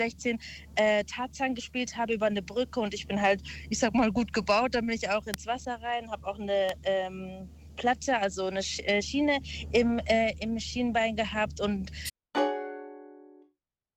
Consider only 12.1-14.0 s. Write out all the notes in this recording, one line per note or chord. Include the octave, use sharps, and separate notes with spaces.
D4 F#4 G#4 A4 C#5